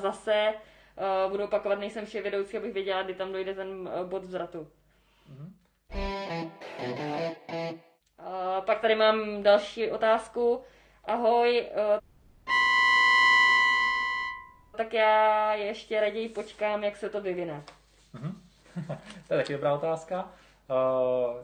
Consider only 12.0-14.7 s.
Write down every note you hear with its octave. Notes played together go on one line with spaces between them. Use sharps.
B5 C6